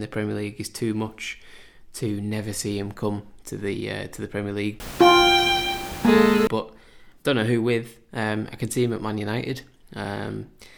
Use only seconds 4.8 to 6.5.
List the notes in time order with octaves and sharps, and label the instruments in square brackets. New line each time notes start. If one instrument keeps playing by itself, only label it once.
[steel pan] F4 [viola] G5
[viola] G#3 A4 [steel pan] A#3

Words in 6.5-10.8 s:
But don't know who with. Um, I can see him at Man United. Um,